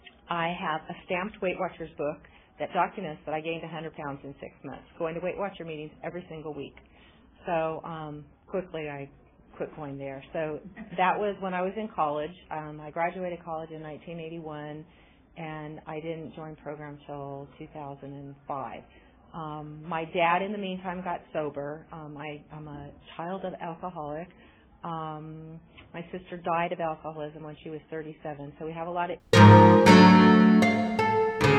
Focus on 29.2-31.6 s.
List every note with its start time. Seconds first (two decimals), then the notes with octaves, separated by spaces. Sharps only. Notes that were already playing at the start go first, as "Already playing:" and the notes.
29.33 G#2 F3 A#4
29.86 F#3 A3 D4
30.62 F5
30.99 A4
31.41 D2 C#3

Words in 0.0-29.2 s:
I have a stamped Weight Watchers book that documents that I gained 100 pounds in six months, going to Weight Watcher meetings every single week. So um, quickly I quit going there. So that was when I was in college. Um, I graduated college in 1981, and I didn't join program till 2005. Um, my dad, in the meantime, got sober. Um, I, I'm a child of alcoholic. Um, my sister died of alcoholism when she was 37, so we have a lot of